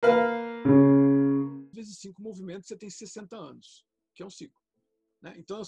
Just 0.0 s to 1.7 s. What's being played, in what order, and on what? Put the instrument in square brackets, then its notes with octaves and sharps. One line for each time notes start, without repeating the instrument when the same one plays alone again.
[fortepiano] A#3 B4 F5
[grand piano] C#3